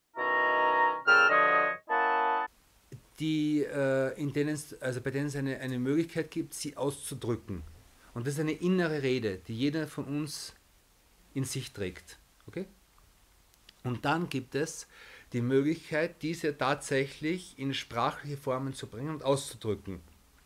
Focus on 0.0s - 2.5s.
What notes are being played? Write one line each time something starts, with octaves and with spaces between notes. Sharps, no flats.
B2 D#3 C#4 E4 A#5
A#2 C#3 A4 G5 E6 F6
G2 D3 F3 F#4 C#5 D#5
A#3 C#4 E4 D#5 F#5 A5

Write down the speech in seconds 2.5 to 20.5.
die äh, in denen es, also bei denen es eine, eine Möglichkeit gibt, sie auszudrücken. Und das ist eine innere Rede, die jeder von uns in sich trägt. Okay? Und dann gibt es die Möglichkeit, diese tatsächlich in sprachliche Formen zu bringen und auszudrücken.